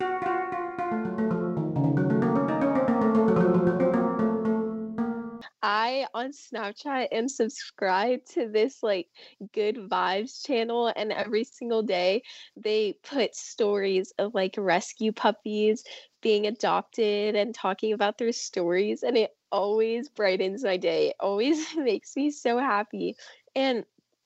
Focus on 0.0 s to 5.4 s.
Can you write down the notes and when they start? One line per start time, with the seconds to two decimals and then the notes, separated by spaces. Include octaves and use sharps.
0.01 F#4
0.22 F4
0.26 F#4
0.52 F4
0.79 F4
0.92 A3
1.05 F#3
1.18 A3
1.31 F3
1.57 D#3
1.76 C#3
1.84 D#3
1.97 F#3
2.10 A3
2.22 A#3
2.36 C#4
2.48 D#4
2.61 C#4
2.75 C4
2.88 A#3
3.02 A3
3.15 A3
3.28 F#3
3.36 F3
3.41 F#3
3.54 F3
3.67 F#3
3.80 C4
3.94 A#3
4.19 A3
4.45 A3
4.98 A#3